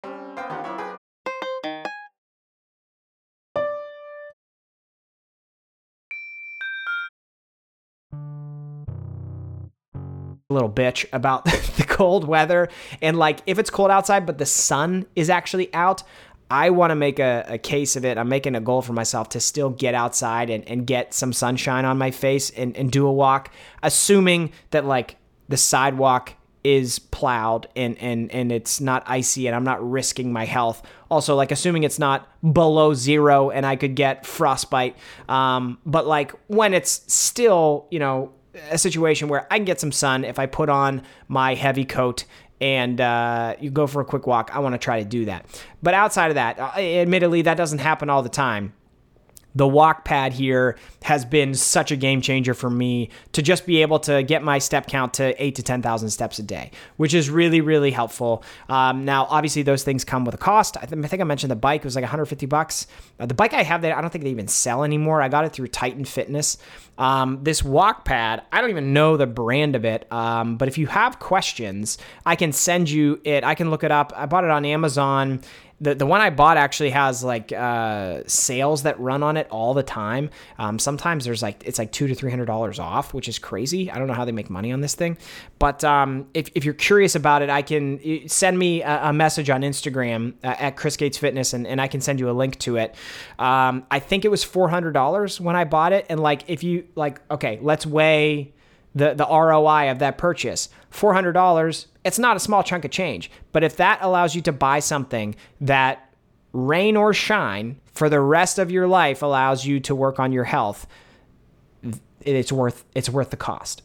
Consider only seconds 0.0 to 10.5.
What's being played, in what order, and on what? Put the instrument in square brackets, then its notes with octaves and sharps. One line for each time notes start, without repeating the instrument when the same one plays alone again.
[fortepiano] G3 [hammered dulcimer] C4 C#4
[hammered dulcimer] A#3 B3 D#5 [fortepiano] C5 F5 G5
[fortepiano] D#3 G4 F#5 [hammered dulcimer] C4 D4 F4
[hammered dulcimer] F#3 A#3 [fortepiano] E4 C#5
[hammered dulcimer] F#4 [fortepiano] G#4 B4 G5
[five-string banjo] C5
C5
D#3
G#5
[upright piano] D5
[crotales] D7
G6
F6
[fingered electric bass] D3
F#2 B2 D#3
F#2 C#3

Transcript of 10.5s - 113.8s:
little bitch about the cold weather. And like, if it's cold outside, but the sun is actually out, I want to make a, a, case of it. I'm making a goal for myself to still get outside and, and get some sunshine on my face and, and do a walk, assuming that like the sidewalk is plowed and, and, and it's not icy and I'm not risking my health. Also, like assuming it's not below zero and I could get frostbite. Um, but like when it's still, you know, a situation where I can get some sun if I put on my heavy coat and uh, you go for a quick walk. I want to try to do that. But outside of that, uh, admittedly, that doesn't happen all the time the walk pad here has been such a game changer for me to just be able to get my step count to eight to 10,000 steps a day, which is really, really helpful. Um, now, obviously, those things come with a cost. I, th- I think I mentioned the bike was like 150 bucks. Uh, the bike I have that I don't think they even sell anymore. I got it through Titan Fitness. Um, this walk pad, I don't even know the brand of it, um, but if you have questions, I can send you it. I can look it up. I bought it on Amazon the the one I bought actually has like uh, sales that run on it all the time. Um, sometimes there's like it's like two to three hundred dollars off, which is crazy. I don't know how they make money on this thing, but um, if if you're curious about it, I can send me a, a message on Instagram uh, at Chris Gates Fitness, and, and I can send you a link to it. Um, I think it was four hundred dollars when I bought it, and like if you like, okay, let's weigh the the ROI of that purchase. $400, it's not a small chunk of change, but if that allows you to buy something that rain or shine for the rest of your life allows you to work on your health, it's worth it's worth the cost.